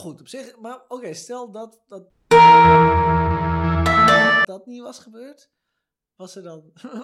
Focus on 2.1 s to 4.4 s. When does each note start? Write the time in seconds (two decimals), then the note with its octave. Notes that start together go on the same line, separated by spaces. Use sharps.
2.31 E3 A#4
2.65 E2
2.97 E2
3.31 E2
3.64 E3
3.86 E5
3.97 A3
4.08 D5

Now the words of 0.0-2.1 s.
goed. Op zich, maar oké, stel dat, dat